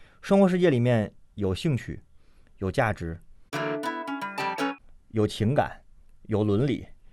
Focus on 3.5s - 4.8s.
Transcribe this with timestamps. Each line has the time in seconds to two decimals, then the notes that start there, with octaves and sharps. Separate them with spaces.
3.53 D3 E3 F#3 A3 A#3
3.83 B3 E4
4.07 C#4
4.21 G3
4.38 F2 G3 G4 D5 A5
4.58 F#3 C#4 A4 B4 C#5